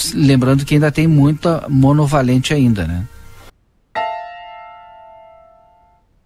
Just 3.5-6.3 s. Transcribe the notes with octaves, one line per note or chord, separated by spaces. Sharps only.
E5 F5 A5 A#6